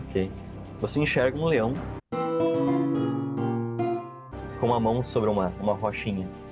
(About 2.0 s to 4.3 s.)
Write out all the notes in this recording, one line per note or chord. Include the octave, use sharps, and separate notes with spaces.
E3 C4
E4
C#3
F4
A#2 G#4
A#2 G4
C3 F4